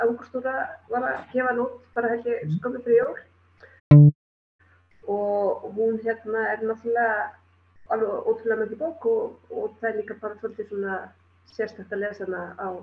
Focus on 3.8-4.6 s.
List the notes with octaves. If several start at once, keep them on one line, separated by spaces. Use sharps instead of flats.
D3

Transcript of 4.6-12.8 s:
Og hún hérna er náttúrulega alveg ótrúlega mikið bók og, og það er líka bara svolítið svona sérstakta að lesa hana á